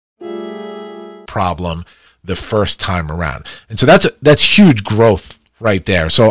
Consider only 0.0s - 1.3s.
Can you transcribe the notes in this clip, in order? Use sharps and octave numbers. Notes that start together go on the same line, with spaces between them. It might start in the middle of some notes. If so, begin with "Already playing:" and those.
G3 A3 F4 G#4 E5